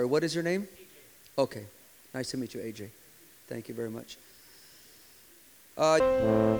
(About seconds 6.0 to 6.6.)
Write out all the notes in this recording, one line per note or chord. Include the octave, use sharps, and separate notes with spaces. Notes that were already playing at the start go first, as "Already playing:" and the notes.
Already playing: C4 C5
A2